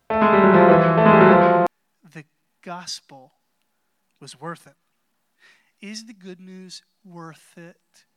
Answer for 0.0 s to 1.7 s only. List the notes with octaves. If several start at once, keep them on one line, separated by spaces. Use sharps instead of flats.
A3
G#3
G3
F#3
F3
E3
A3
G#3
G3
F#3
F3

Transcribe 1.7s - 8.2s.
the gospel was worth it. Is the good news worth it